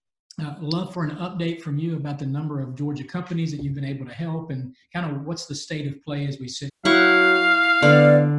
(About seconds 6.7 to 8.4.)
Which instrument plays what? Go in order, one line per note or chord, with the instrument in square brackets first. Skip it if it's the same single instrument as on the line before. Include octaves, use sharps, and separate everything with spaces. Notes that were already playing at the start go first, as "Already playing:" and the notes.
[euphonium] F#3 [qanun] E4 F#5 C#6 [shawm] F5
[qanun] D3 [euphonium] B3 [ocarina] D5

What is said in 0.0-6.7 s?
uh, love for an update from you about the number of Georgia companies that you've been able to help, and kind of what's the state of play as we sit